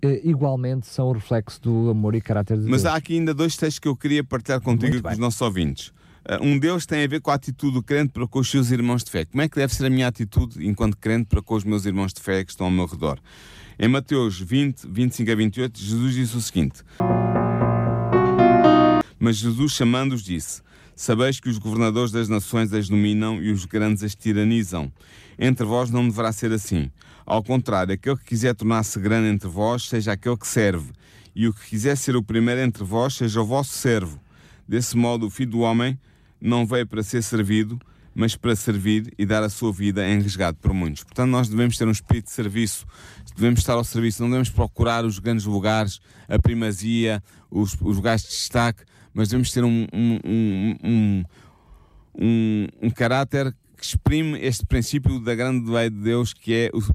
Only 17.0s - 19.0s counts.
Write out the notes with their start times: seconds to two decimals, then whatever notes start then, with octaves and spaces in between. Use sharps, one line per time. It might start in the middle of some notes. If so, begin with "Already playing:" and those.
Already playing: A#1 F#3 F4
17.10 A#1
17.35 A#1
17.61 A#1
17.87 A#1
18.12 C2 F#4
18.38 B2 F4
18.63 B2 D#4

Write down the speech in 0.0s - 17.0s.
igualmente são o reflexo do amor e caráter de Mas Deus. há aqui ainda dois textos que eu queria partilhar contigo e com os nossos ouvintes. Uh, um deles tem a ver com a atitude do crente para com os seus irmãos de fé. Como é que deve ser a minha atitude enquanto crente para com os meus irmãos de fé que estão ao meu redor? Em Mateus 20, 25 a 28, Jesus disse o seguinte: